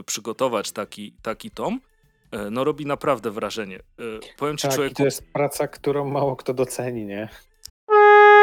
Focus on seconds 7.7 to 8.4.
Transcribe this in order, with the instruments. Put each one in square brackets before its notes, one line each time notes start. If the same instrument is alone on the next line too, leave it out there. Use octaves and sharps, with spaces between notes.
[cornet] G#4